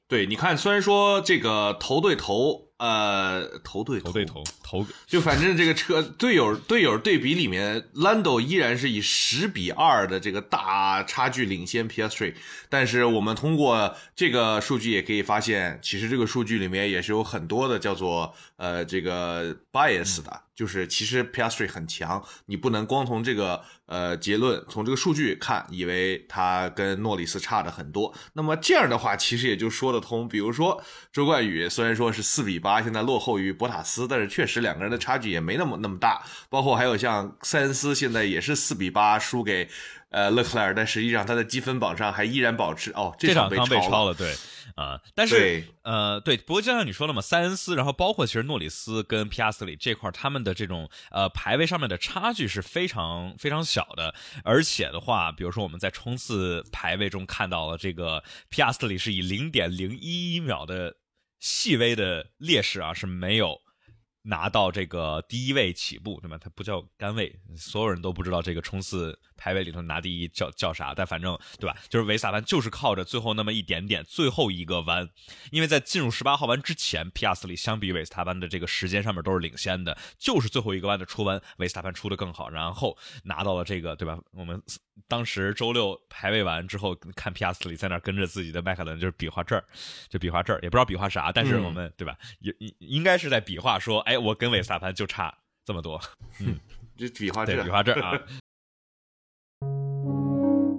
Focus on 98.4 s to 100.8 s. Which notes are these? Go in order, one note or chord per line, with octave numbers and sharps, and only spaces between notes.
C#3
G2 C#4
D#4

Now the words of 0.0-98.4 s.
对，你看，虽然说这个头对头。呃，头对头对头头，就反正这个车队友队友对比里面，Lando 依然是以十比二的这个大差距领先 PS3，但是我们通过这个数据也可以发现，其实这个数据里面也是有很多的叫做呃这个 bias 的。就是其实 Piastri 很强，你不能光从这个呃结论，从这个数据看，以为他跟诺里斯差的很多。那么这样的话，其实也就说得通。比如说周冠宇虽然说是四比八，现在落后于博塔斯，但是确实两个人的差距也没那么那么大。包括还有像塞恩斯，现在也是四比八输给呃勒克莱尔，但实际上他在积分榜上还依然保持哦，这场刚被超了，对。啊，但是呃，对，不过就像你说了嘛，塞恩斯，然后包括其实诺里斯跟皮亚斯里这块，他们的这种呃排位上面的差距是非常非常小的，而且的话，比如说我们在冲刺排位中看到了这个皮亚斯里是以零点零一一秒的细微的劣势啊，是没有。拿到这个第一位起步，对吧？它不叫杆位，所有人都不知道这个冲刺排位里头拿第一叫叫啥，但反正对吧？就是维萨潘就是靠着最后那么一点点最后一个弯，因为在进入十八号弯之前，皮亚斯里相比维斯塔潘的这个时间上面都是领先的，就是最后一个弯的出弯，维斯塔潘出的更好，然后拿到了这个，对吧？我们。当时周六排位完之后，看皮亚斯里在那跟着自己的迈凯伦，就是比划这儿，就比划这儿，也不知道比划啥，但是我们对吧？也应应该是在比划说，哎，我跟维斯塔潘就差这么多，嗯，就比划这，比划这啊，